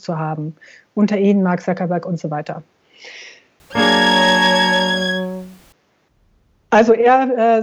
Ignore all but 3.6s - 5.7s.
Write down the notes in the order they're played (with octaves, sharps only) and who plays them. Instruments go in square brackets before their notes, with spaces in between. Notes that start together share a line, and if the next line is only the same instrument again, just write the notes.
[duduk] F#3 [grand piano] A#3 D4 G#4 [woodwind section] C#5 A5 A#5 [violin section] G#6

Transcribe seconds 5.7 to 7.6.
Also er,